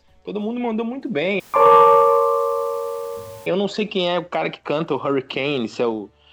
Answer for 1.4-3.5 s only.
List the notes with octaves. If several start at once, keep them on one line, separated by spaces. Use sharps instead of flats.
A#4 C#5 A5 C6 D6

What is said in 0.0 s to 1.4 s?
Todo mundo mandou muito bem.